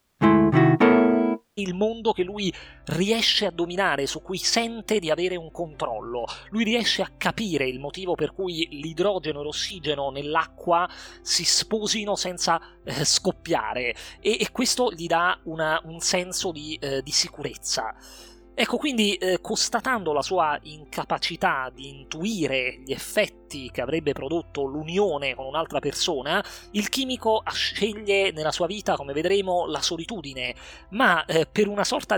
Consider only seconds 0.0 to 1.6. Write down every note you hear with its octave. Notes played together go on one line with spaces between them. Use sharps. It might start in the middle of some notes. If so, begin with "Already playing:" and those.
D2 G#3 A3 E4 C6
C3 D#3 E4 F#4
A3 B3 E4 A4 A#4 C#5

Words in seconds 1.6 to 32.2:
è il mondo che lui riesce a dominare, su cui sente di avere un controllo. Lui riesce a capire il motivo per cui l'idrogeno e l'ossigeno nell'acqua si sposino senza eh, scoppiare e, e, questo gli dà una, un senso di, eh, di sicurezza. Ecco, quindi eh, constatando la sua incapacità di intuire gli effetti che avrebbe prodotto l'unione con un'altra persona, il chimico sceglie nella sua vita, come vedremo, la solitudine, ma eh, per una sorta